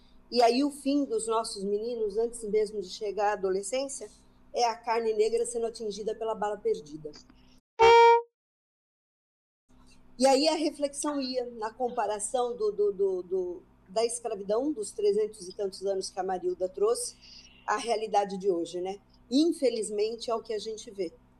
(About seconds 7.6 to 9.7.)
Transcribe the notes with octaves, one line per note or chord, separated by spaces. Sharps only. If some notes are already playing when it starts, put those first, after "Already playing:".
G4 A#4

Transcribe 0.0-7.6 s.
E aí o fim dos nossos meninos, antes mesmo de chegar à adolescência, é a carne negra sendo atingida pela bala perdida.